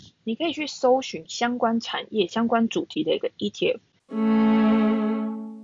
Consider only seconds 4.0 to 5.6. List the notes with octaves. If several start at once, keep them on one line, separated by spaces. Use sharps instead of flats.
A3 C#4